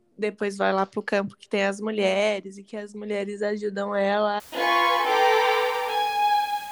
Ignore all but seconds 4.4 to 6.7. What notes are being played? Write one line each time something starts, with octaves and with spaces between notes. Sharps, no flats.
F4 B4 G#5 B5 C#6
A4 B4 G5 A#5 C6 D6
G#5